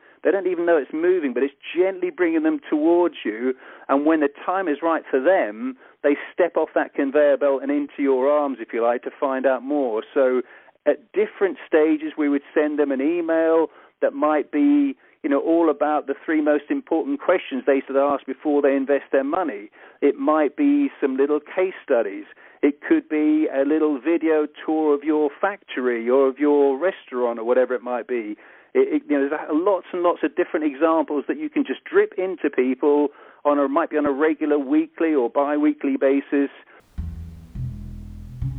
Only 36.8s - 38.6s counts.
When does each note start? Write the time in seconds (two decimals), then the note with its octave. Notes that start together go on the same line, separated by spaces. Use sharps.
36.98 E2
37.55 E1
38.41 C#3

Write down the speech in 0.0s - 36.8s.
They don't even know it's moving, but it's gently bringing them towards you. And when the time is right for them, they step off that conveyor belt and into your arms, if you like, to find out more. So at different stages, we would send them an email that might be you know, all about the three most important questions they should ask before they invest their money. It might be some little case studies. It could be a little video tour of your factory or of your restaurant or whatever it might be. It, it, you know, there's lots and lots of different examples that you can just drip into people on a might be on a regular weekly or bi-weekly basis